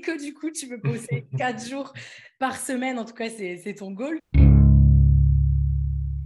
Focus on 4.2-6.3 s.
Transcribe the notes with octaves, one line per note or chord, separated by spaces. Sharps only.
C#2 G#2